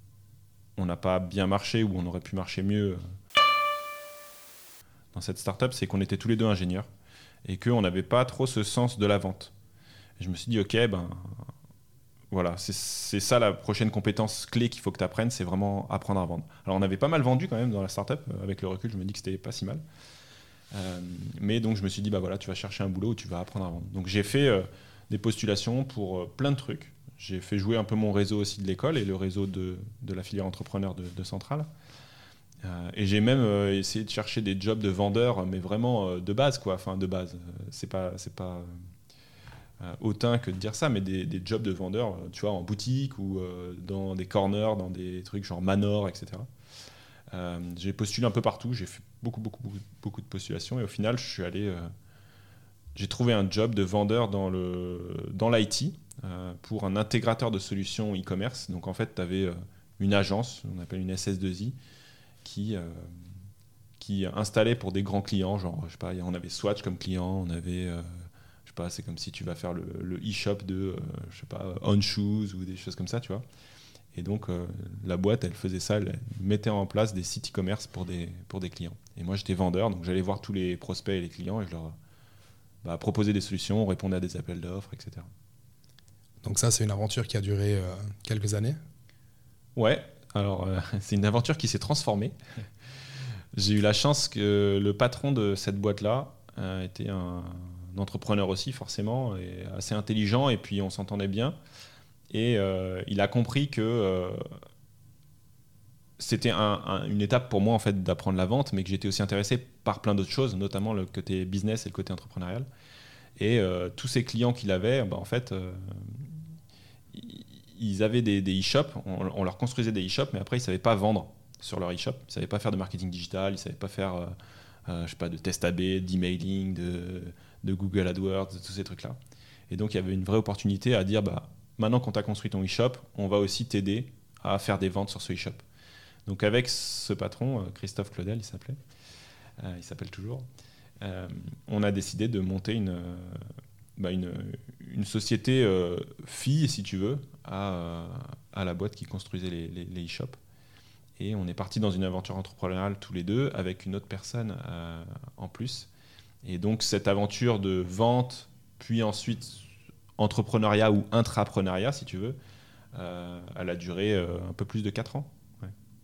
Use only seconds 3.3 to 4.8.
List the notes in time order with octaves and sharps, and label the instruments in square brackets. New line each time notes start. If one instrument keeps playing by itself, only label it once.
[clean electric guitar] D5